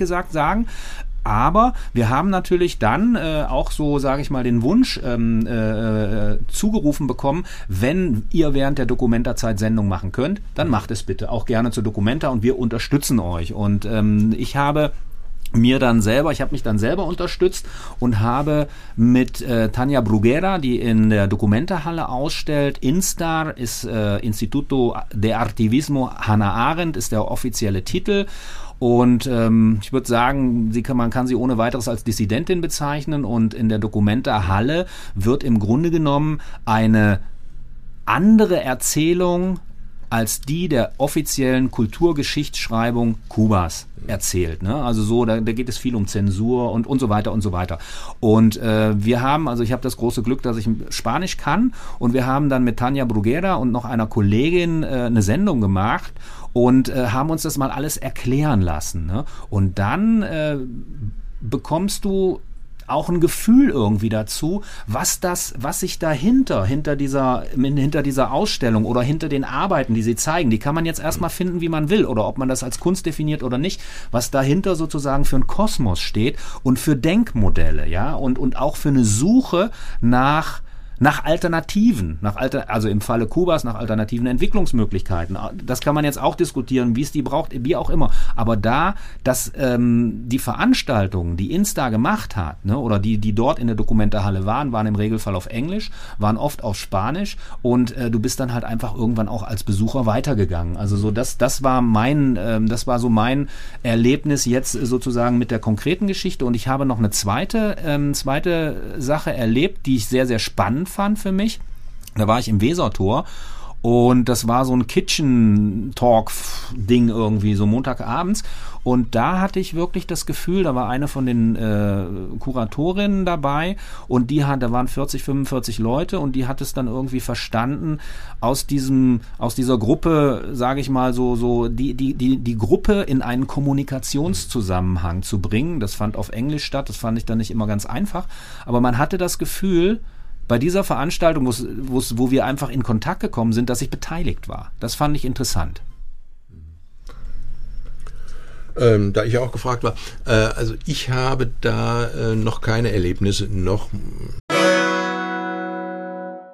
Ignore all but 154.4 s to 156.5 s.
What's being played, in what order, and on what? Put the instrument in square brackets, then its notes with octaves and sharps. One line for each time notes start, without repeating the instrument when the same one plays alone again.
[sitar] F#3 B3 E4